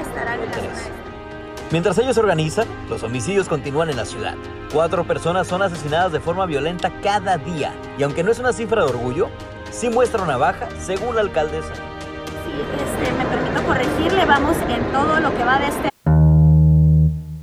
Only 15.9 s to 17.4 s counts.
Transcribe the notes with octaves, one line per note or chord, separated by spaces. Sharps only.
D#2